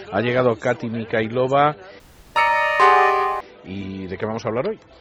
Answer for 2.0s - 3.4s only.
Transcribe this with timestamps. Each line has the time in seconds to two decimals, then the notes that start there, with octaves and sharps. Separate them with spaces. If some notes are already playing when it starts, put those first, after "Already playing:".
2.36 D5 D#5 A#5 E6 C#7
2.80 G4 G#4 F#5 C6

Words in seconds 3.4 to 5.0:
¿Y de qué vamos a hablar hoy?